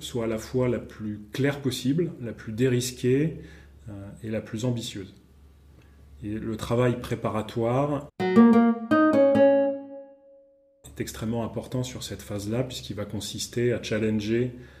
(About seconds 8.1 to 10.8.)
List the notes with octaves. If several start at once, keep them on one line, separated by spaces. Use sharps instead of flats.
F#3
A#3
A#3
D#4
C#4
C#4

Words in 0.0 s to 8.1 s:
soit à la fois la plus claire possible, la plus dérisquée euh, et la plus ambitieuse. Et le travail préparatoire